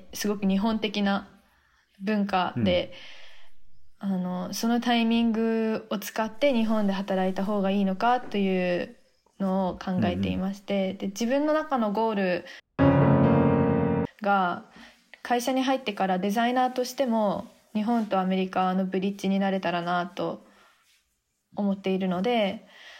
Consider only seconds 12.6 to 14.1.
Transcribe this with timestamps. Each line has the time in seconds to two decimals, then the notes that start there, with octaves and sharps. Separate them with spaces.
12.79 G1 F2 C#3 C#4
13.01 A3
13.24 A#3